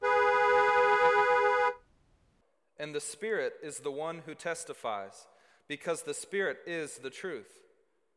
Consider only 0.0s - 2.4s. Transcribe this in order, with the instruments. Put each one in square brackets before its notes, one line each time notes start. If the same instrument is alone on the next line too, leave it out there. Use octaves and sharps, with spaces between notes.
[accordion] G#4 B4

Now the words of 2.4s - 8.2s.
And the Spirit is the one who testifies, because the Spirit is the truth.